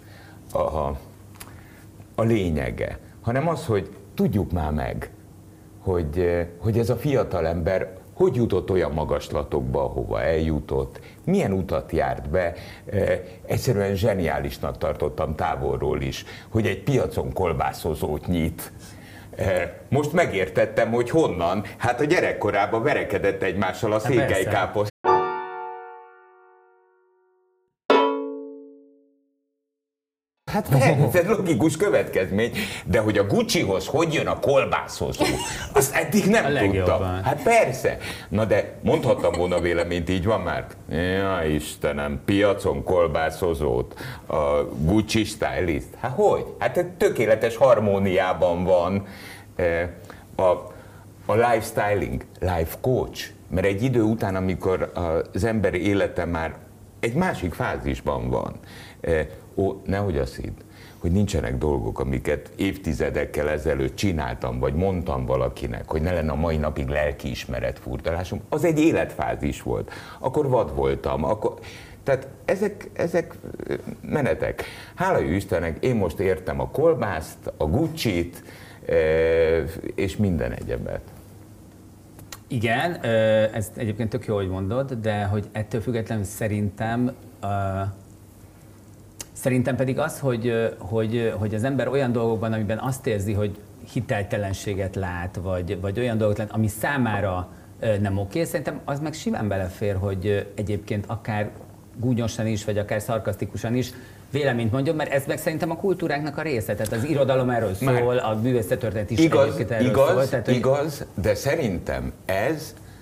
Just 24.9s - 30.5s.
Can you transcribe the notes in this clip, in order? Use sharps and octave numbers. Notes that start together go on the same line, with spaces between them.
F#4 A#4 A5 D6
C#4 A4 B4